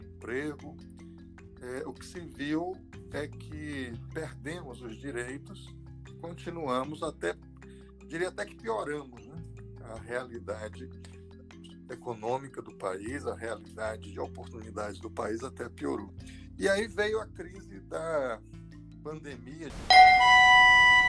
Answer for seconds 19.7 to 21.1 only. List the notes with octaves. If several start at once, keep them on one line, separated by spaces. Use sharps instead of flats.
F#5 C7
B5